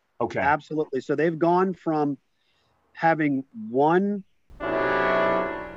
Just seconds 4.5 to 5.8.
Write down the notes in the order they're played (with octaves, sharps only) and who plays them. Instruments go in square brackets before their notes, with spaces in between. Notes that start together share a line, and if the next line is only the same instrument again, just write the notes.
[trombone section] B1 C3 F#3 C#4 D4 E4